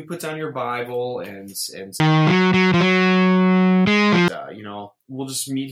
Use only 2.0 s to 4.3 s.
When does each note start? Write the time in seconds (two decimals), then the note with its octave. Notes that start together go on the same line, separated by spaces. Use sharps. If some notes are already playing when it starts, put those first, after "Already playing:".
Already playing: D#3
2.27 F#3
2.54 F#3
2.74 F3
2.81 F#3
3.87 G#3
4.12 F3